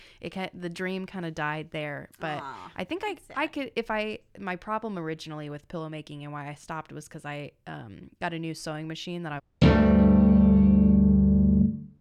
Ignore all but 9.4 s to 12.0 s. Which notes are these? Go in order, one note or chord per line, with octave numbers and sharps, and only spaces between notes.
D2 G2 G3 A3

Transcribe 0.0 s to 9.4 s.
it can the dream kind of died there. But Aw, I think I I could if I my problem originally with pillow making and why I stopped was because I um, got a new sewing machine that I